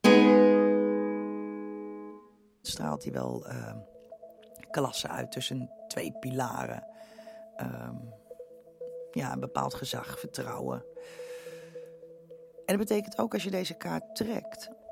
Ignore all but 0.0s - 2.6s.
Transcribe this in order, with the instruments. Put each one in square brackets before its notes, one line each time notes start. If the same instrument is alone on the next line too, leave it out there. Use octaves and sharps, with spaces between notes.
[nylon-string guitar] G#3 B3 D#4 G#4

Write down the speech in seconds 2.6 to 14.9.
straalt hij wel uh, klasse uit tussen twee pilaren. Um, ja, een bepaald gezag, vertrouwen. En dat betekent ook als je deze kaart trekt,